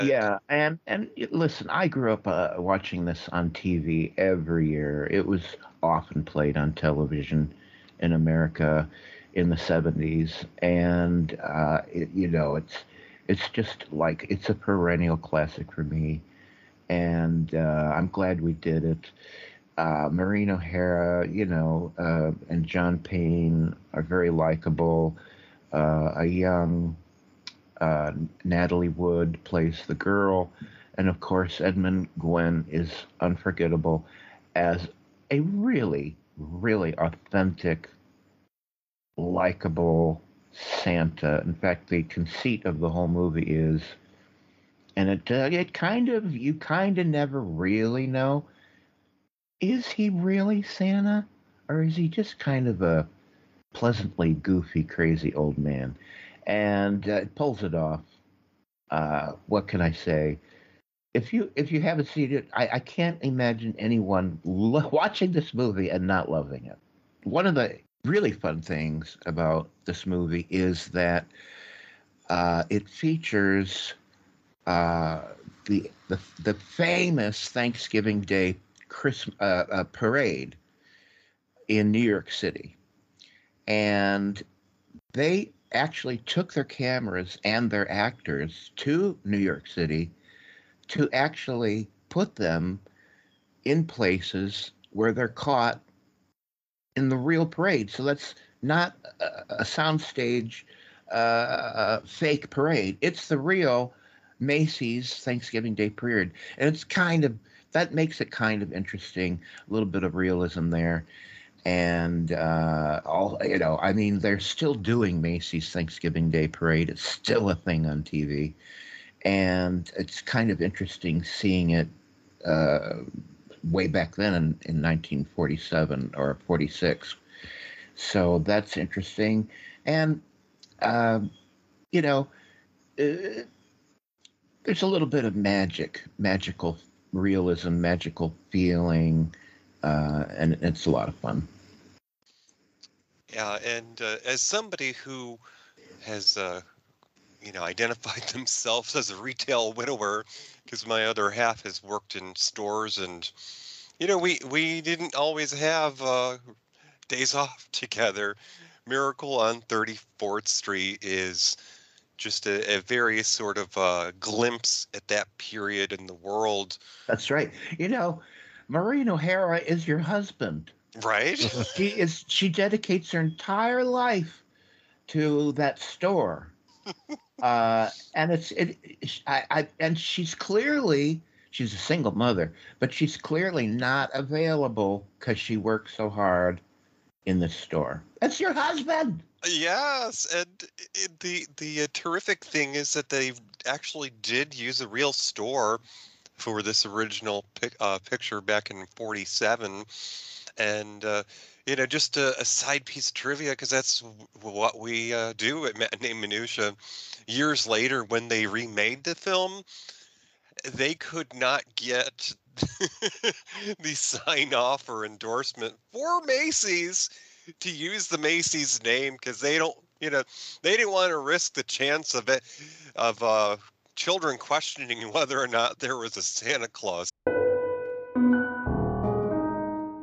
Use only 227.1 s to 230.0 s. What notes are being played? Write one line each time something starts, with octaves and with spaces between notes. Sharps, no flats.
B4
B3
F#6
D#1
G#3
D#4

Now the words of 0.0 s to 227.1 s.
Yeah, and and listen, I grew up uh, watching this on TV every year. It was often played on television in America in the '70s, and uh, it, you know, it's it's just like it's a perennial classic for me, and uh, I'm glad we did it. Uh, Maureen O'Hara, you know, uh, and John Payne are very likable. Uh, a young uh, Natalie Wood plays the girl, and of course Edmund Gwenn is unforgettable as a really, really authentic, likable Santa. In fact, the conceit of the whole movie is, and it uh, it kind of you kind of never really know, is he really Santa or is he just kind of a pleasantly goofy, crazy old man? and uh, it pulls it off. Uh, what can I say? If you if you haven't seen it, I, I can't imagine anyone lo- watching this movie and not loving it. One of the really fun things about this movie is that uh, it features uh, the, the the famous Thanksgiving Day Christmas uh, uh, parade in New York City, and they actually took their cameras and their actors to New York City to actually put them in places where they're caught in the real parade. So that's not a, a soundstage uh, fake parade. It's the real Macy's Thanksgiving Day parade. And it's kind of, that makes it kind of interesting, a little bit of realism there and uh, all you know i mean they're still doing macy's thanksgiving day parade it's still a thing on tv and it's kind of interesting seeing it uh, way back then in, in 1947 or 46. So that's interesting. And, um, you know, uh, there's a little bit of magic, magical realism, magical feeling, uh, and it's a lot of fun. Yeah, and uh, as somebody who has, uh, you know, identified themselves as a retail widower, because my other half has worked in stores, and you know, we we didn't always have uh, days off together. Miracle on 34th Street is just a, a very sort of uh, glimpse at that period in the world. That's right. You know, Maureen O'Hara is your husband. Right? she is she dedicates her entire life to that store. uh, and it's it I, I and she's clearly she's a single mother, but she's clearly not available because she works so hard in the store. That's your husband. Yes, and the the uh, terrific thing is that they actually did use a real store for this original pic, uh, picture back in '47, and uh, you know, just a, a, side piece of trivia because that's what we uh, do at Matinee Minutiae. Years later, when they remade the film, they could not get the sign off or endorsement for Macy's to use the Macy's name because they don't, you know, they didn't want to risk the chance of it of uh, children questioning whether or not there was a Santa Claus.